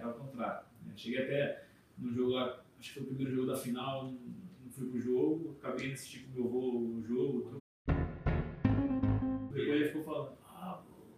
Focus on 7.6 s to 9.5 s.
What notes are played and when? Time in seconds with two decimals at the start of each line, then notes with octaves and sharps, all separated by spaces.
7.88 F1 D#2 C#3
8.25 F1 D#2 C#3
8.64 G#2 C4
8.69 G#1
8.78 C#4
8.90 C4
9.03 G#1 G#2 C4
9.22 C4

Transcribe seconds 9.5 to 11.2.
depois ele ficou falando, ah,